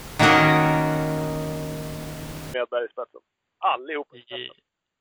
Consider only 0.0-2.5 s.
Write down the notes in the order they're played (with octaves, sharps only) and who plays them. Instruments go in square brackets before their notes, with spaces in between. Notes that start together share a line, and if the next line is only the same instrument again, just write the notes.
[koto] D#3 A#3 C#4 F#4 A#4 D#5